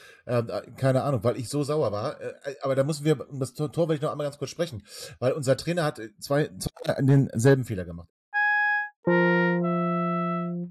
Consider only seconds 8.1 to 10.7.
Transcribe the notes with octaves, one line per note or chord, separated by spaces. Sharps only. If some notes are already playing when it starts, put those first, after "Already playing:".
G#5
F3 A#4
E5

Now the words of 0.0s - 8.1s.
Ähm, äh, keine Ahnung, weil ich so sauer war. Äh, aber da müssen wir, um das Tor, Tor will ich noch einmal ganz kurz sprechen, weil unser Trainer hat zwei, zwei denselben Fehler gemacht.